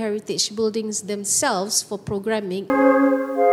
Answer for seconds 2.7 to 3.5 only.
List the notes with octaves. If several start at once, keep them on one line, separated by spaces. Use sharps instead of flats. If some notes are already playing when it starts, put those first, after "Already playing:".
Already playing: C#4 G#4 C5
G#4 C5 F5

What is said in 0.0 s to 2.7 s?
heritage buildings themselves for programming,